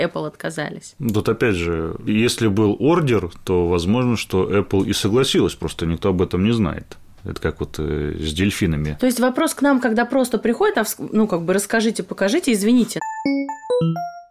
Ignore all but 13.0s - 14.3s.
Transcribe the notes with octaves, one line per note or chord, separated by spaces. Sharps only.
A5
C#4
A5
B4
E3
F5